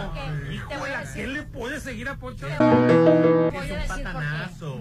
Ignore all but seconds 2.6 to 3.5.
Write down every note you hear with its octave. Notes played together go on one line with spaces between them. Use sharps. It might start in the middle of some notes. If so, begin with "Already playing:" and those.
Already playing: B2 D#4
B2
E3
D#4
E3